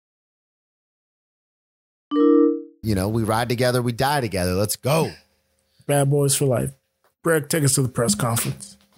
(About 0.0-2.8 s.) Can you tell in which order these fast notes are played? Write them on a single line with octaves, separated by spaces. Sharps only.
D4 A#4 E4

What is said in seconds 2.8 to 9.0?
You know, we ride together, we die together. Let's go. Bad boys for life. Greg, take us to the press conference.